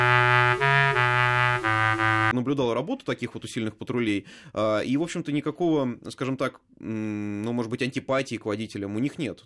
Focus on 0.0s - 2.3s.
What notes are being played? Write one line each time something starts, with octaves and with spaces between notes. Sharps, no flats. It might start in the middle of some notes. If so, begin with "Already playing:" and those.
Already playing: B2
C#3
B2
A2
A2